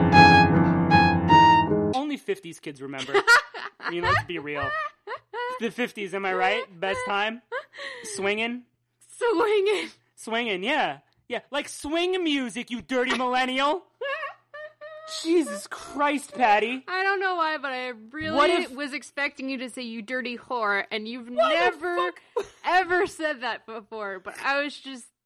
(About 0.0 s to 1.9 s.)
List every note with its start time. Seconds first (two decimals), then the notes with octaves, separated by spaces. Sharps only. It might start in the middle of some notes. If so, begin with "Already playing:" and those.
Already playing: G1 F2 C#3 E3
0.13 G1 F2 C#3 E3 G#5
0.52 G1 F2 E3
0.91 G1 F2 E3 G#5
1.29 G#2 E3 G#3 A#5
1.67 G#2 E3 G#3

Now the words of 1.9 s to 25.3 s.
Only 50s kids remember. I mean, let's be real. The 50s, am I right? Best time? Swinging? Swinging. Swinging, yeah. Yeah, like swing music, you dirty millennial. Jesus Christ, Patty. I don't know why, but I really if- was expecting you to say "you dirty whore," and you've never ever said that before. But I was just